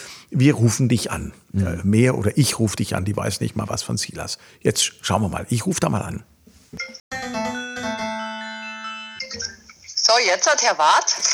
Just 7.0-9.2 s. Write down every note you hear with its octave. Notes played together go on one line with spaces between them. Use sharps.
C4 A6
B3
A3 E7
B3
F#6
B3 G6
A3
A3 C7
E6
A6
E7
E6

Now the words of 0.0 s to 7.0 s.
wir rufen dich an. Mhm. Mehr oder ich rufe dich an. Die weiß nicht mal was von Silas. Jetzt schauen wir mal. Ich rufe da mal an.